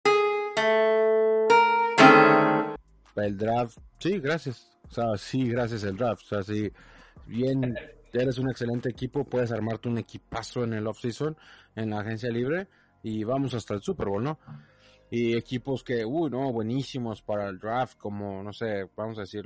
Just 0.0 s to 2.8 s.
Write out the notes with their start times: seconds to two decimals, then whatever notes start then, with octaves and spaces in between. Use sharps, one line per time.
0.05 G#4
0.57 A3
1.50 A#4
1.98 D3 D#3 G#3 A3 C4 C#4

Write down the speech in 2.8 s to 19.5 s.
el draft, sí, gracias. O sea, sí, gracias el draft. O sea, si bien eres un excelente equipo, puedes armarte un equipazo en el offseason, en la agencia libre, y vamos hasta el Super Bowl, ¿no? Y equipos que, uy, no, buenísimos para el draft, como, no sé, vamos a decir,